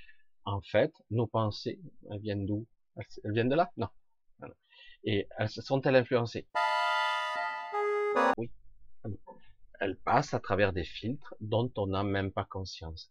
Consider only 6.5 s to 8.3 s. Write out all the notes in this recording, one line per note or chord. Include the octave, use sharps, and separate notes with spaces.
D#5 F5 A5 B5
G#4
A#3 C4 B4 C#5 D5 D#6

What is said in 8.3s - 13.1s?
Oui. Elles passent à travers des filtres dont on n'a même pas conscience.